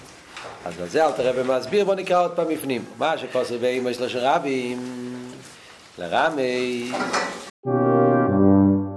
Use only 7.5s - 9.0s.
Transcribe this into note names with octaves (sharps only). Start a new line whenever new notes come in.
B2 D#3 A#3 C#4 F4 G4
G2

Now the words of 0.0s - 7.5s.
אז על זה אל תראה במסביר, בוא נקרא עוד פעם בפנים. מה שכוסר בהימו איס לא של רבים, לרמי,